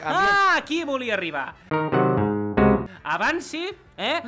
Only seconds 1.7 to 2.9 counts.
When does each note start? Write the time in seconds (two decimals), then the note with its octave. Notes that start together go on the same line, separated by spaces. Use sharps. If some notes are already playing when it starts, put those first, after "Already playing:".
1.71 D#3 A#4
1.92 C3 D#3 F#3 F#5
2.17 G#2
2.57 C#2 C3 G#3 F#4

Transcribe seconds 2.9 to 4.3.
Abans sí, eh?